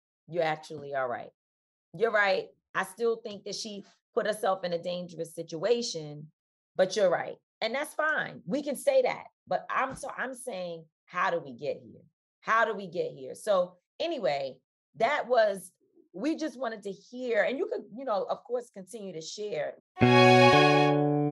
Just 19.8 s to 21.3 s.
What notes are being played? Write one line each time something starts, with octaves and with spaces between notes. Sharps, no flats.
B2 F#4 C#5 G#5
D3